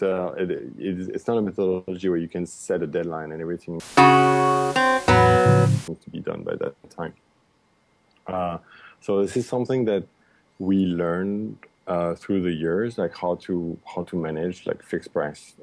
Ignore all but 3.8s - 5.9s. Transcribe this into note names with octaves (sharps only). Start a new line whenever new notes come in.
C#3 F#4
C4
E2 A2 F#3 B3
A2 C#3 F3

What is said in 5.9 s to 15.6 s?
needs to be done by that time. Uh, so this is something that we learned uh, through the years, like how to how to manage like fixed price